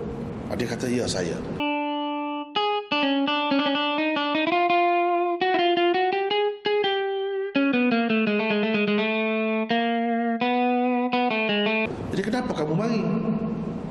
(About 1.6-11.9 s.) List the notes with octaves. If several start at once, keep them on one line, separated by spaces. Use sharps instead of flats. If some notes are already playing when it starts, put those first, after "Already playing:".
Already playing: D4
G#4
D4
C#4
D4
C#4
D4
C#4
D4
D#4
D4
D#4
E4
F4
F4
F#4
E4
F4
F4
F#4
G4
G#4
G#4
G4
C#4
B3
A#3
A3
G#3
A3
G#3
A3
G#3
G#3
A3
A#3
B3
B3
A3
G#3
A3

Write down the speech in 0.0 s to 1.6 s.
Ah, dia kata ya saya.